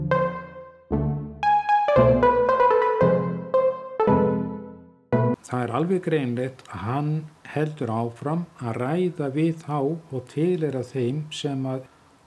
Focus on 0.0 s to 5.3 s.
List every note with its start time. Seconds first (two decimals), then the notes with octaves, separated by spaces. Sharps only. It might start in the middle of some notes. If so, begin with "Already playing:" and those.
Already playing: E2 D3 F3
0.11 C5
0.91 D2 D3 A3
1.43 G#5
1.69 G#5
1.88 D5
1.96 C2 B2 A3 C5
2.23 B4
2.49 C5
2.60 B4
2.70 A4
2.82 B4
3.01 F2 C3 G#3 C5
3.54 C5
4.00 A4
4.07 F2 C3 G#3 B4
5.13 B2 A3 B4